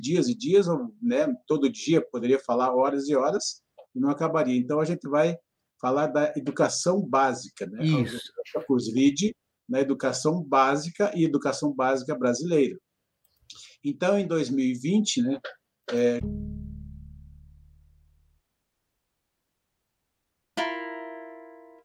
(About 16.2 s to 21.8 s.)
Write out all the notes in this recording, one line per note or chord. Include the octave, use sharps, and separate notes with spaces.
D1 G#3
E4 F4 A#4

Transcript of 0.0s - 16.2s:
dias e dias, né? Todo dia poderia falar horas e horas e não acabaria. Então a gente vai falar da educação básica, né? Isso. Os VID na educação básica e educação básica brasileira. Então, em 2020, né, é,